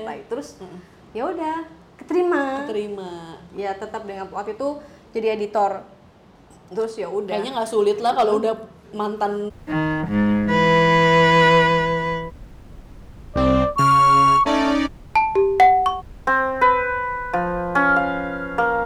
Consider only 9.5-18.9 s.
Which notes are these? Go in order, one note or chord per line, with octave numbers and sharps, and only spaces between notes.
D#3
G#2
E3 B4
C2 C4 D5
C#3 C#6 F6
A3 C#4 D#4 D5
A5
G4
F#5
C#6
C4
B4
F3
C#4
F5
A#3